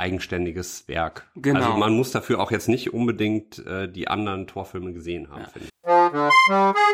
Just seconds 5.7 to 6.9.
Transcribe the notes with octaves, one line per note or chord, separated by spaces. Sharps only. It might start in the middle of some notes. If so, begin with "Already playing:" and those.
F3
D3
C6
G3
G#4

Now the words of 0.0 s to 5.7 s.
eigenständiges Werk. Genau. Also man muss dafür auch jetzt nicht unbedingt äh, die anderen Torfilme gesehen haben, finde